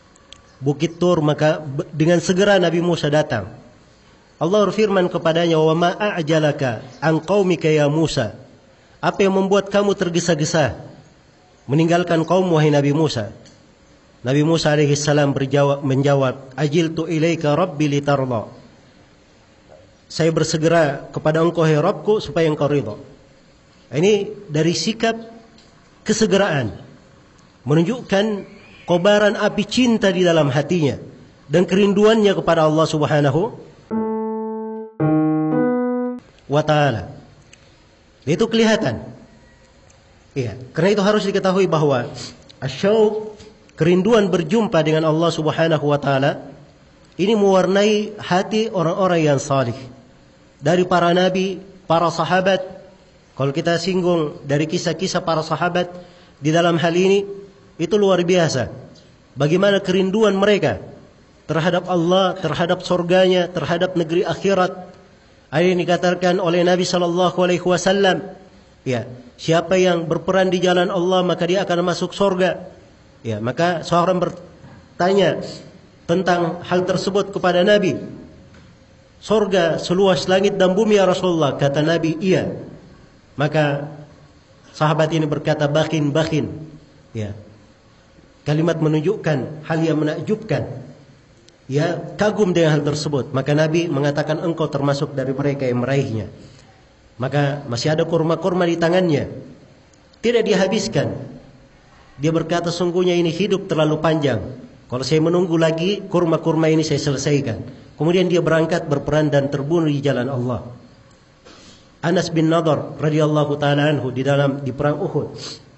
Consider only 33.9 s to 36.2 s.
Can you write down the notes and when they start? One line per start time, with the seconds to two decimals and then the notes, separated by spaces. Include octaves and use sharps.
33.91 A3
35.00 D#3
35.52 B3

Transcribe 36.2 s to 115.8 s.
wa taala. Itu kelihatan. Iya, karena itu harus diketahui bahwa asyauq kerinduan berjumpa dengan Allah Subhanahu wa taala ini mewarnai hati orang-orang yang salih. Dari para nabi, para sahabat, kalau kita singgung dari kisah-kisah para sahabat di dalam hal ini itu luar biasa. Bagaimana kerinduan mereka terhadap Allah, terhadap surganya, terhadap negeri akhirat. Yang dikatakan oleh Nabi sallallahu alaihi wasallam, ya, siapa yang berperan di jalan Allah maka dia akan masuk surga. Ya, maka seorang bertanya tentang hal tersebut kepada Nabi. Surga seluas langit dan bumi ya Rasulullah, kata Nabi, iya. Maka sahabat ini berkata bakin bakin. Ya. Kalimat menunjukkan hal yang menakjubkan. Ya, kagum dengan hal tersebut. Maka Nabi mengatakan engkau termasuk dari mereka yang meraihnya. Maka masih ada kurma-kurma di tangannya. Tidak dihabiskan. Dia berkata sungguhnya ini hidup terlalu panjang. Kalau saya menunggu lagi kurma-kurma ini saya selesaikan. Kemudian dia berangkat berperan dan terbunuh di jalan Allah. Anas bin Nadar radhiyallahu taala anhu di dalam di perang Uhud.